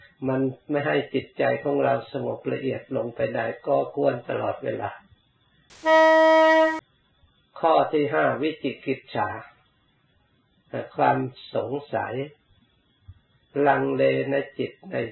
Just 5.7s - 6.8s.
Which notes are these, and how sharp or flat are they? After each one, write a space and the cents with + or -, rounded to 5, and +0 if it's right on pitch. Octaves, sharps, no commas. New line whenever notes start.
D#4 +40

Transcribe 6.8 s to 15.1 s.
ข้อที่ห้าวิจิกิจฉาความสงสัยลังเลในจิตใน